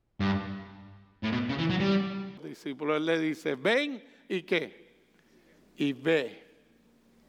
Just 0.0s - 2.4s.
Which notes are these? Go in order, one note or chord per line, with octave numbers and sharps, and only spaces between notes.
G2
A2
B2
C#3
E3
F#3
G3